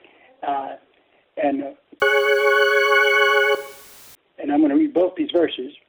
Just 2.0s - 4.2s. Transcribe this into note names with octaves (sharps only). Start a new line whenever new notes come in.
G#4 C#5 C#6 F#6